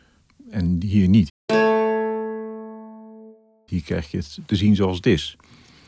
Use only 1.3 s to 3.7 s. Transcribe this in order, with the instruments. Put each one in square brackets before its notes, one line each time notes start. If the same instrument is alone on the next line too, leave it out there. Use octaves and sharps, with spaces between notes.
[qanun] A3 C#5